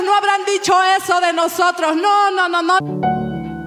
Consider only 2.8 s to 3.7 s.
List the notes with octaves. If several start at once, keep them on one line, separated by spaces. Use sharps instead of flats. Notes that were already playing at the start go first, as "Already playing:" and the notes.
Already playing: D3
F#3
D2 F#5
D2
E3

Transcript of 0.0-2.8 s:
no habrán dicho eso de nosotros? No, no, no, no